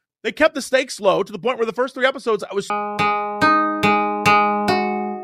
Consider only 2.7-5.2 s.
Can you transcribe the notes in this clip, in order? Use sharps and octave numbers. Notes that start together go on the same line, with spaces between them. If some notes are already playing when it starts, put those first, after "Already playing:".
Already playing: G#3
G#3
D#4
G#3
G#3
F#4